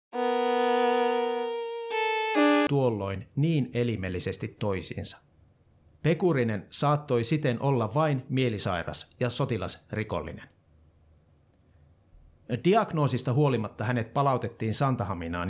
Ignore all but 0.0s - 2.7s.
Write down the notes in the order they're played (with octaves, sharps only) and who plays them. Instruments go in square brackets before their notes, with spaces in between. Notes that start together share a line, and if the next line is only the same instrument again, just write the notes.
[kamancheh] B3 [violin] A#4
[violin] A4
[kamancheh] D4 [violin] G#4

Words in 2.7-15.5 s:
tuolloin niin elimellisesti toisiinsa. Pekurinen saattoi siten olla vain mielisairas ja sotilasrikollinen. Diagnoosista huolimatta hänet palautettiin Santahaminaan